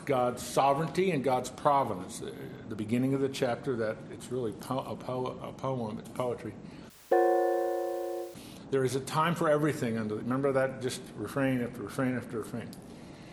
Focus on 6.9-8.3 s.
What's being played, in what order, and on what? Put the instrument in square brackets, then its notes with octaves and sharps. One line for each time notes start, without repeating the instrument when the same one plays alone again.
[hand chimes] F4 A#4 C5 C#5 F#5 A6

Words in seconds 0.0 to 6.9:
God's sovereignty and God's providence. The beginning of the chapter, that it's really a poem, it's poetry.